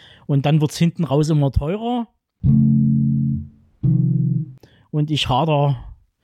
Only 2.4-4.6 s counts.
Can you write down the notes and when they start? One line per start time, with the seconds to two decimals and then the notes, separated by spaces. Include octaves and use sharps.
2.44 F2 C#3 A3
3.83 C3 D#3 F3